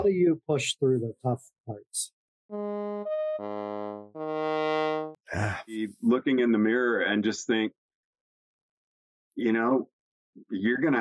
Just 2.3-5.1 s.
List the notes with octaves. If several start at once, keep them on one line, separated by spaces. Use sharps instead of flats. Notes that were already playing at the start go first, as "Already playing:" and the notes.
G#3
D#5
G#2
D#3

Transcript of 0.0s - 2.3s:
do you push through the tough parts?